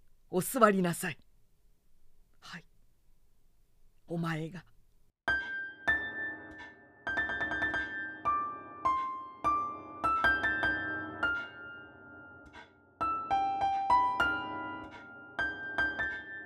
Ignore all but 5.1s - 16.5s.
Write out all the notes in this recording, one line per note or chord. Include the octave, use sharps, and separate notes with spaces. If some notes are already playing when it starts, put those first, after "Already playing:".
G6
A6
G6
A6
G6
A6
G6
A6
G6
D6
C6
D6
E6
G6
A6
G6
F6
E6
G5
G5
B5
F6
G6
G6
A6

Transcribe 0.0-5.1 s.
お座りなさい」「はい」「お前が